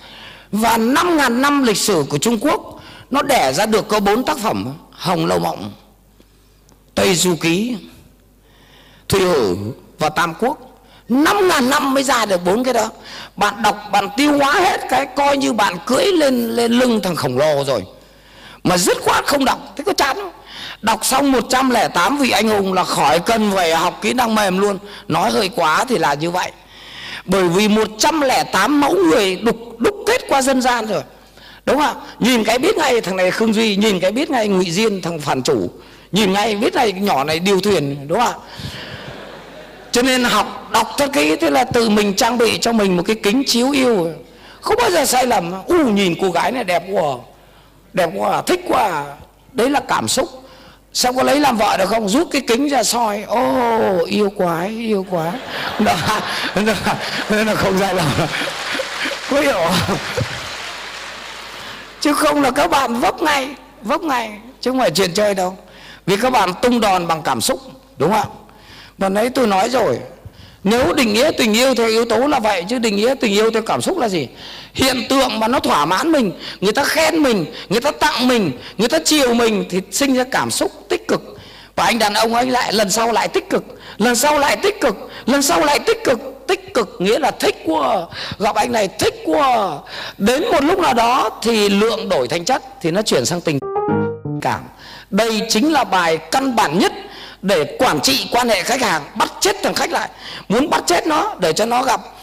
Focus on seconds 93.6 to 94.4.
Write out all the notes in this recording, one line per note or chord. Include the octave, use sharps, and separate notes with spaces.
G4
G#4
G#2 D#3 A#4
D3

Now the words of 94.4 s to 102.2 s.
cảm. Đây chính là bài căn bản nhất để quản trị quan hệ khách hàng, bắt chết thằng khách lại. Muốn bắt chết nó để cho nó gặp.